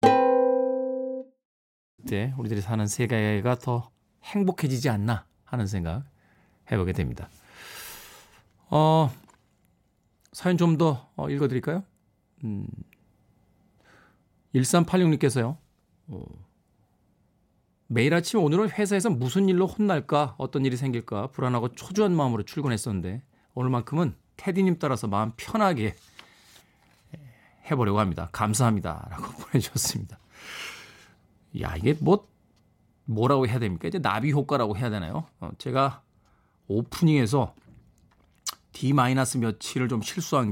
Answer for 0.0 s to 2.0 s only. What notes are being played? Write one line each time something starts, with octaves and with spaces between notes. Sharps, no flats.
C4 B4